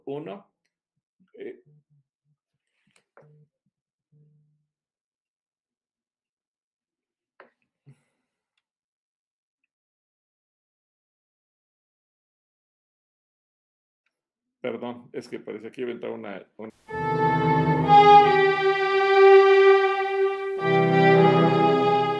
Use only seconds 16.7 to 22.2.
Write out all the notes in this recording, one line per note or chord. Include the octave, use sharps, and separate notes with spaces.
E2 C3 D#3 A4
G#4
G4
C3 E3 G3 G4
G4
G#4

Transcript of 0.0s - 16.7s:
Uno, eh, Perdón, es que parece que iba a entrar una,